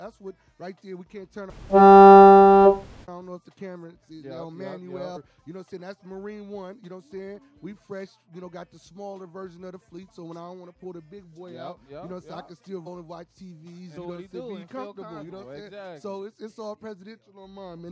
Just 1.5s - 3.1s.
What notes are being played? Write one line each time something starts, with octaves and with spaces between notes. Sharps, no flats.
G3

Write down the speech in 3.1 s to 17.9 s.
I don't know if the camera is Yep, on yep, Manuel. yep. You know what I'm saying? That's Marine One. You know what I'm saying? We fresh, you know, got the smaller version of the fleet. So when I don't want to pull the big boy Yep, out, yep, you know, so I can still and watch TVs. Do you know, what I'm saying? be comfortable. You know what I'm saying? So it's, it's all presidential on mine, man.